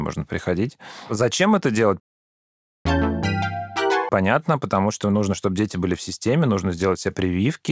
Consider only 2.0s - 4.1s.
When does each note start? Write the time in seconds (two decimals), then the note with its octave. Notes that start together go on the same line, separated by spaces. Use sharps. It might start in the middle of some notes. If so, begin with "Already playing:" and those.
2.85 E2 C#4 F4 A5 G6
3.02 E3 A3
3.23 G2 G5 F6 B6 D#7
3.42 F5 G5
3.76 E4 G4 A#4 F#6
3.90 B4 F#5 G#5 A5 C6 C#6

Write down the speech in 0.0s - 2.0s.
можно приходить. Зачем это делать?